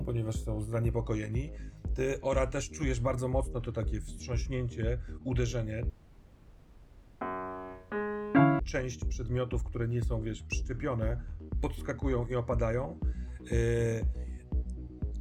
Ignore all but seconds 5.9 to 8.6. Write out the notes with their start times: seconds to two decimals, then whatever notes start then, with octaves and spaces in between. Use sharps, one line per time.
7.21 F#2
7.92 G#3
8.35 D3 E3 C#4 E4 C#5 F5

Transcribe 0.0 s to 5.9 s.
ponieważ są zaniepokojeni. Ty, Ora, też czujesz bardzo mocno to takie wstrząśnięcie, uderzenie.